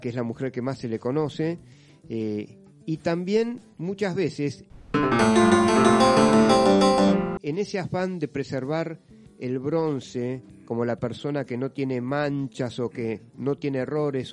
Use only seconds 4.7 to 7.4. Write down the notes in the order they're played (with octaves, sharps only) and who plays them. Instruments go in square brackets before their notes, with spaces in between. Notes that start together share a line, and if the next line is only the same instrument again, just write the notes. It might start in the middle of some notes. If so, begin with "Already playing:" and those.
[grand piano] D3
C3
A#2
[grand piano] A2 [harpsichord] A3
[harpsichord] F4
[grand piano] G2
[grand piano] A2 [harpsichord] F4
[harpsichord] A3
[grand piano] C3
[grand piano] A#2 [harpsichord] F4
[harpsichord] C4
[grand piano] D3 [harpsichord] A3
[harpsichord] A2
[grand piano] G3 [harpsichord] C4
[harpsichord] G2
[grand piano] G3 [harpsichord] C4
[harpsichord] G2
[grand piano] F3
G3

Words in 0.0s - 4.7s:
que es la mujer que más se le conoce, eh, y también muchas veces